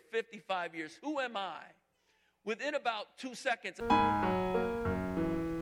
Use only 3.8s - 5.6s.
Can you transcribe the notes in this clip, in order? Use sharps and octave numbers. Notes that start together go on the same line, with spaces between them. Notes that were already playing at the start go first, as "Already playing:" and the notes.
Already playing: A#3
G#2 G#5 B5
F#3
A#3
F#2
E3